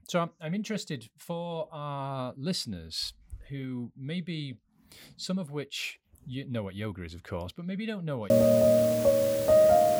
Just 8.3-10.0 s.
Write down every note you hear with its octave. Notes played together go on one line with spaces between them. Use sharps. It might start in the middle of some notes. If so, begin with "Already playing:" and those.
Already playing: A#2 G3 A#3 D#4 C#5 D#5
D#5
D#5
C#5
D#5
F5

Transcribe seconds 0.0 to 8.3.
So I'm, I'm interested for our listeners who maybe some of which you know what yoga is, of course, but maybe don't know what